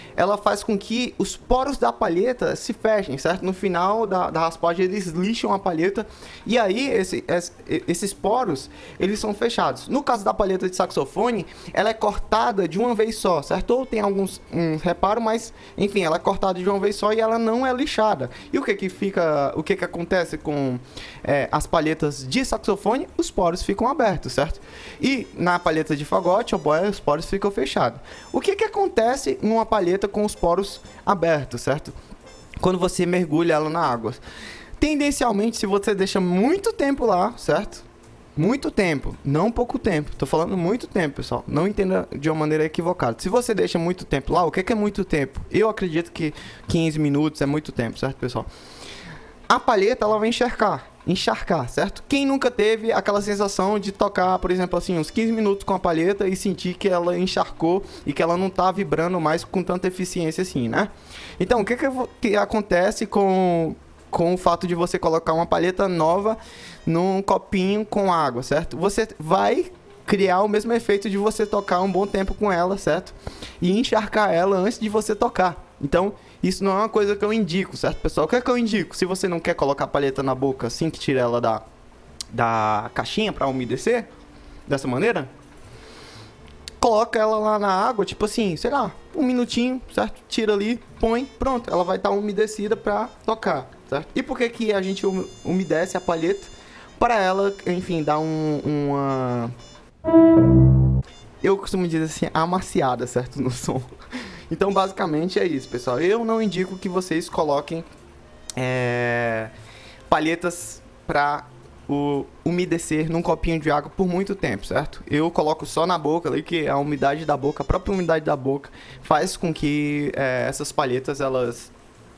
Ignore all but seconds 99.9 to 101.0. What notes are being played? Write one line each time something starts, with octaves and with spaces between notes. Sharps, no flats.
E4
C2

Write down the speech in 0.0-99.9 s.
ela faz com que os poros da palheta se fechem, certo? No final da, da raspagem, eles lixam a palheta e aí esse, esse, esses poros, eles são fechados. No caso da palheta de saxofone, ela é cortada de uma vez só, certo? Ou tem alguns um reparo, mas enfim, ela é cortada de uma vez só e ela não é lixada. E o que que fica, o que que acontece com é, as palhetas de saxofone? Os poros poros ficam abertos, certo? E na palheta de fagote, os poros ficam fechados. O que, que acontece numa palheta com os poros abertos, certo? Quando você mergulha ela na água. Tendencialmente, se você deixa muito tempo lá, certo? Muito tempo, não pouco tempo. Tô falando muito tempo, pessoal. Não entenda de uma maneira equivocada. Se você deixa muito tempo lá, o que é muito tempo? Eu acredito que 15 minutos é muito tempo, certo, pessoal? A palheta ela vai encharcar encharcar, certo? Quem nunca teve aquela sensação de tocar, por exemplo, assim, uns 15 minutos com a palheta e sentir que ela encharcou e que ela não tá vibrando mais com tanta eficiência assim, né? Então, o que, que, que acontece com, com o fato de você colocar uma palheta nova num copinho com água, certo? Você vai criar o mesmo efeito de você tocar um bom tempo com ela, certo? E encharcar ela antes de você tocar. Então, isso não é uma coisa que eu indico, certo, pessoal? O que é que eu indico? Se você não quer colocar a palheta na boca assim que tira ela da, da caixinha para umedecer, dessa maneira, coloca ela lá na água, tipo assim, sei lá, um minutinho, certo? Tira ali, põe, pronto, ela vai estar tá umedecida para tocar, certo? E por que que a gente umedece a palheta? Para ela, enfim, dar um, uma...